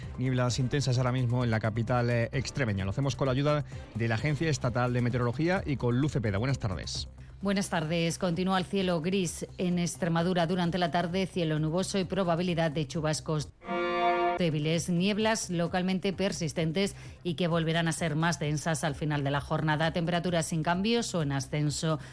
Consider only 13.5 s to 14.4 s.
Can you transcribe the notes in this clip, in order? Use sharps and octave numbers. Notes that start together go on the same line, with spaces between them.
F3 A#3 F4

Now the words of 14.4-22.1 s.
débiles, nieblas localmente persistentes y que volverán a ser más densas al final de la jornada. Temperaturas sin cambios o en ascenso.